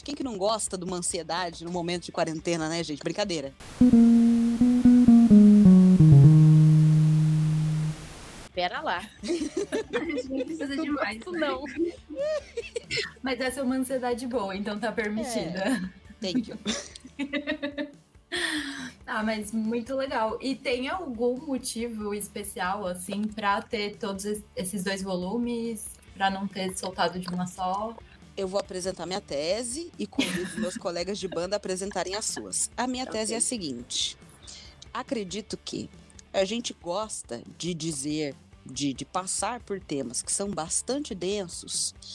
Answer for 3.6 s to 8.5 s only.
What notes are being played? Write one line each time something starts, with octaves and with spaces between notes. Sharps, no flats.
B3
A#3
B3
B3
A#3
G#3
F#3
D#3
C#3
D#3